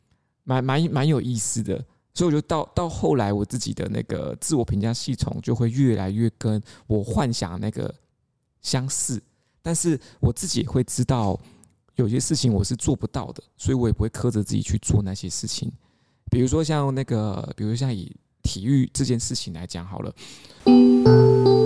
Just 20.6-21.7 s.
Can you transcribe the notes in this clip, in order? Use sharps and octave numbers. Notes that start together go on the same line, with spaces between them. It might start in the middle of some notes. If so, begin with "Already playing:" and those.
B3 G4
B2 A4
G4